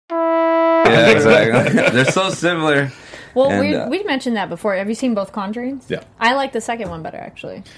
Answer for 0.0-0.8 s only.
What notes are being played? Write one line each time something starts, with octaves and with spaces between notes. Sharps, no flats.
E4